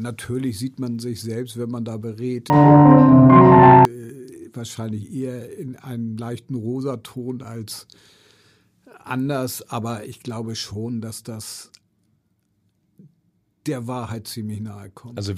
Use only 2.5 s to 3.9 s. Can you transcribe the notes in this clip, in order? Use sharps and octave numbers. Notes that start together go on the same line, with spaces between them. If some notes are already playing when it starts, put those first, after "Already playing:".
Already playing: D3 A#5
D3
C4
C3
F#3 C6
A#5
C3 A5
G5